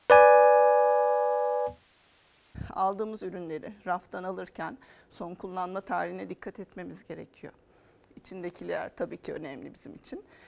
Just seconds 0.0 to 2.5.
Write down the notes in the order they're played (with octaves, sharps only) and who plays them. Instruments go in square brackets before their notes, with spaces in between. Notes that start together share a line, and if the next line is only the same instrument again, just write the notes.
[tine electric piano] B4 D5 G#5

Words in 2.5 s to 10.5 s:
Aldığımız ürünleri raftan alırken son kullanma tarihine dikkat etmemiz gerekiyor. İçindekiler tabii ki önemli bizim için.